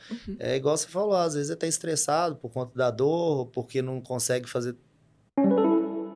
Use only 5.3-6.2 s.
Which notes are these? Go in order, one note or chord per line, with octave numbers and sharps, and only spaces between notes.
C#4
G3
B4
A4
E4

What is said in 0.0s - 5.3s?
Uhum. É igual você falou, às vezes ele tá estressado por conta da dor, porque não consegue fazer